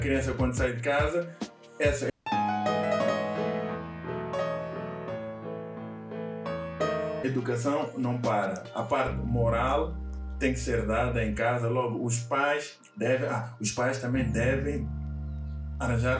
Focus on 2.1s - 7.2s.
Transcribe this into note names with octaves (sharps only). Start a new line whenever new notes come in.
A5
G#2 G#5
F#5
E3 A3 D#5
E5
D#5
G#2 C#5
D#5
E3 A3
E2
B2 F#3 A3
C#5
E2 D#5
B2 F#3 A3
A2 C#5
E3 A3
A2
E3 A3
E2 C#5
D#3 A3 D#5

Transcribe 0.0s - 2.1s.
criança quando sai de casa essa